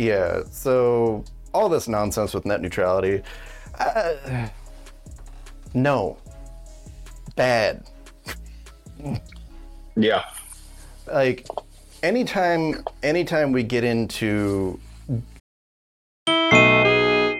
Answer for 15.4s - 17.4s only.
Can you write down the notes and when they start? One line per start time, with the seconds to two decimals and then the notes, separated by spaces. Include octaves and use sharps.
16.27 E4 G7
16.51 B1 A3 C7 D#7
16.84 G#4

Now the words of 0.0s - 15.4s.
yeah, so all this nonsense with net neutrality, uh, no, bad. Yeah. Like anytime, anytime we get into,